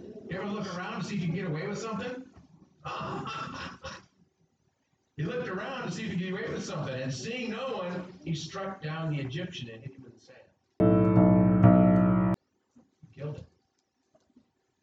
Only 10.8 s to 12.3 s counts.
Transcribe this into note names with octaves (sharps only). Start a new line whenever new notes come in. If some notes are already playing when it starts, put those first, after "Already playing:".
Already playing: B1 A2 A4
B1
B1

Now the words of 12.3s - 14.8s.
He killed him.